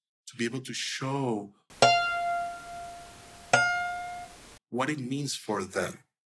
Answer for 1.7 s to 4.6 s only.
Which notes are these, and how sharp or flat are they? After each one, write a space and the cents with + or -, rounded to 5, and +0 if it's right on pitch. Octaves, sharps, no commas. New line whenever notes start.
F5 -10
F5 +25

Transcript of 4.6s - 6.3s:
what it means for them